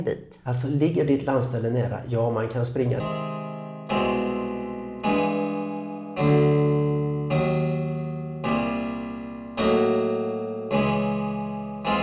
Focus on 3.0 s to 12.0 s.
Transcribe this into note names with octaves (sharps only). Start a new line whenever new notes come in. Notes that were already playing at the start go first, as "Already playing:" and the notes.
Already playing: C3 D#3 G#3 C4 D#4
C2 B2 G#3 C4
G2 E3 G#3
D2 D3 F#3
D#2 D#3 F#3
C2 A#2 G3
A2 F#3 A#3 D#4 F#4
C#2 C#3 E3 G#3
E3 G#3 C4 F4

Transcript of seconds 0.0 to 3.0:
dit. Alltså, ligger ditt landställe nära? Ja, man kan springa